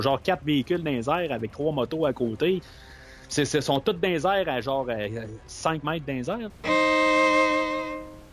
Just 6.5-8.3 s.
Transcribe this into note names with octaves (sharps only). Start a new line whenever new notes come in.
D#4 C5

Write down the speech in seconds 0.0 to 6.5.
genre quatre véhicules dans les avec trois motos à côté. C'est, ce sont toutes dans les airs à genre euh, 5 mètres dans les airs,